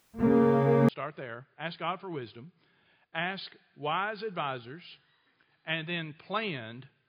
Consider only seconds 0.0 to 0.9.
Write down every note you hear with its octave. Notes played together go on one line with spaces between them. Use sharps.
C#3 A#3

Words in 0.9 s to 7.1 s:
Start there. Ask God for wisdom. Ask wise advisors. And then planned